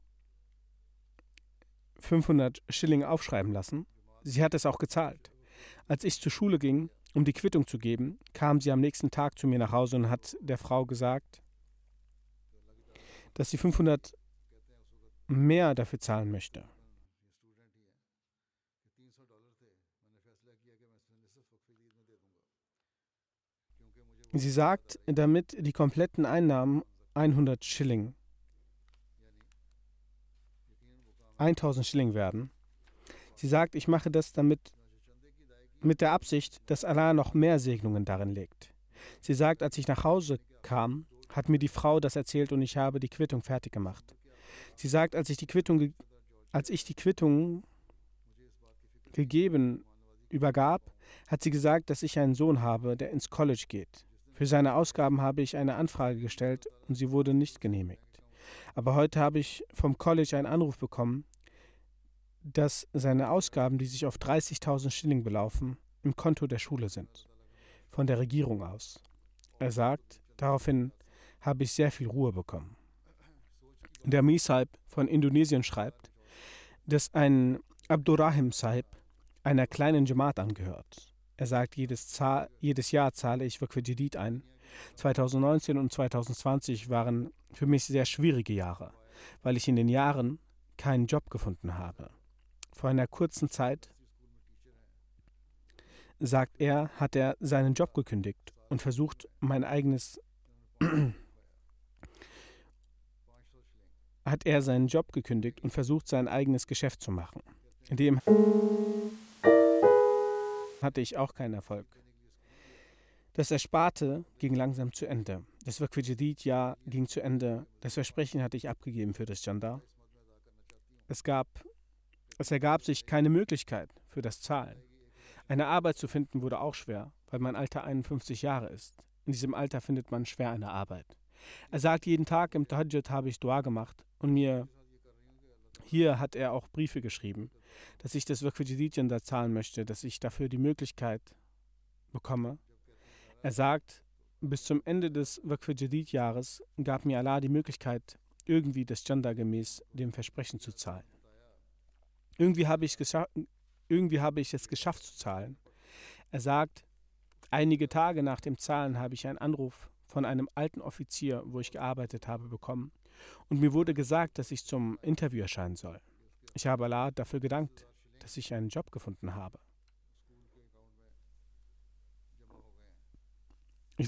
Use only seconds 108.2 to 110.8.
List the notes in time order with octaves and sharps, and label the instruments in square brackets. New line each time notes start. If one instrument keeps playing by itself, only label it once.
[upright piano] G#3 A3
E4 A#4 D5 A#6
G#4 B4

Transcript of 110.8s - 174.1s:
hatte ich auch keinen Erfolg. Das Ersparte ging langsam zu Ende. Das Waqf-Jadid-Jahr ging zu Ende. Das Versprechen hatte ich abgegeben für das Janda. Es, gab, es ergab sich keine Möglichkeit für das Zahlen. Eine Arbeit zu finden wurde auch schwer, weil mein Alter 51 Jahre ist. In diesem Alter findet man schwer eine Arbeit. Er sagt, jeden Tag im Tahajjud habe ich Dua gemacht und mir hier hat er auch Briefe geschrieben, dass ich das Waqf da zahlen möchte, dass ich dafür die Möglichkeit bekomme. Er sagt, bis zum Ende des Waqf Jahres gab mir Allah die Möglichkeit, irgendwie das Janda gemäß dem Versprechen zu zahlen. Irgendwie habe ich irgendwie habe ich es geschafft zu zahlen. Er sagt, einige Tage nach dem Zahlen habe ich einen Anruf von einem alten Offizier, wo ich gearbeitet habe, bekommen. Und mir wurde gesagt, dass ich zum Interview erscheinen soll. Ich habe Allah dafür gedankt, dass ich einen Job gefunden habe. Ich